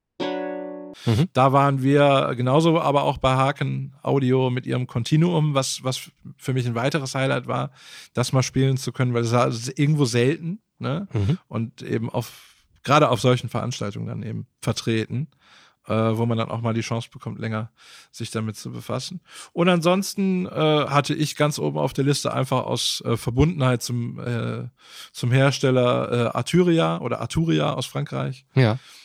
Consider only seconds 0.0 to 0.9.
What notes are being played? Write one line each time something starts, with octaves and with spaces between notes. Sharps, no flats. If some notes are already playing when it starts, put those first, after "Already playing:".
F#3 D4 B4 C#5